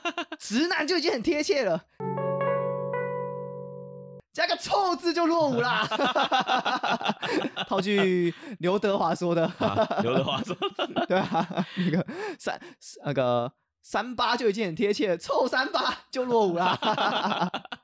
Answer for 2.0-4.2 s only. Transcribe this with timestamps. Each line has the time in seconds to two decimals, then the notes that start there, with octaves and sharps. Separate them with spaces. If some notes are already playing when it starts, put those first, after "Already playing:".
Already playing: C#3 F#3 G4 A4
2.17 C#5
2.41 C#5
2.47 B4
2.93 B4